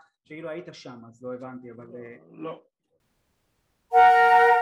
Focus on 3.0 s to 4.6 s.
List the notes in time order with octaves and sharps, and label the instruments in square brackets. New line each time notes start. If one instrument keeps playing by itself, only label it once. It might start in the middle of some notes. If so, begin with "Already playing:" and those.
[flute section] A#4 F#5 A#5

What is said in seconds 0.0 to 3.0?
כאילו היית שם, אז לא הבנתי, אבל... אה, לא.